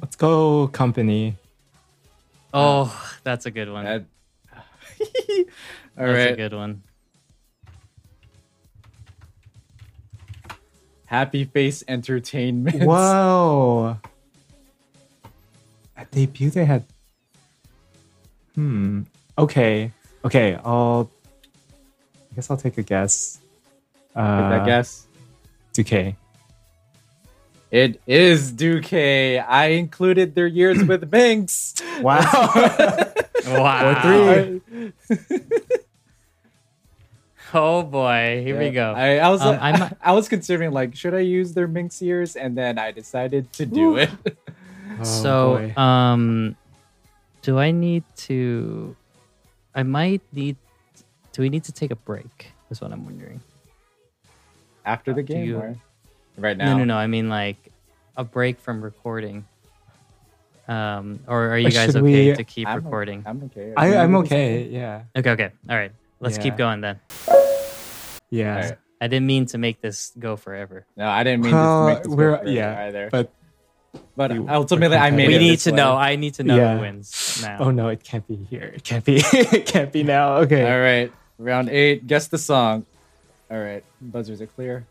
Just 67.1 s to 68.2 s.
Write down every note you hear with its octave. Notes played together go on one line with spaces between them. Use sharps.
C#5 E5 F5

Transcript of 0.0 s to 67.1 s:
Let's go. Company. Oh, that's a good one. That- All that's a good one. Happy Face Entertainment. Whoa. At debut, they had. Hmm. Okay. Okay. I'll. I guess I'll take a guess. Uh, Take that guess. 2K. It is Duque. I included their years with MINX. Wow. Wow. three. Oh boy. Here we go. I, I was Um, I, I'm- I was considering like should I use their Minx ears, and then I decided to do it. Oh, so, boy. um, do I need to? I might need. Do we need to take a break? Is what I'm wondering. After the game you- or right now. No, no, no. I mean like a break from recording. Um, or are you guys okay we- to keep I'm recording? I'm okay. I, I'm okay. Yeah. Okay, okay. All right. Let's keep going then.